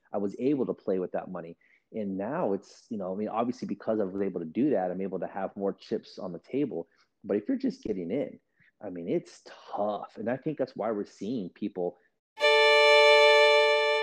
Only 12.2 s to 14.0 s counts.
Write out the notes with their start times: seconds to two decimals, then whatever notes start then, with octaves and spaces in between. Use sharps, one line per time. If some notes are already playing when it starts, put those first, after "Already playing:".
12.40 A4 D5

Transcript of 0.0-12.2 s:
I was able to play with that money. And now it's, you know, I mean, obviously because I was able to do that, I'm able to have more chips on the table. But if you're just getting in, I mean, it's tough. And I think that's why we're seeing people